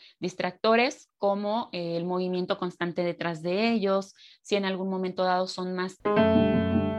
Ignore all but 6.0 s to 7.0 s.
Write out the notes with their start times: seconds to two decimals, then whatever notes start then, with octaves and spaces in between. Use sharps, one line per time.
6.05 G#3
6.16 F#2 A3
6.35 D3 G3
6.54 F#2
6.72 D3 G3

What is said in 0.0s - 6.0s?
Distractores como el movimiento constante detrás de ellos, si en algún momento dado son más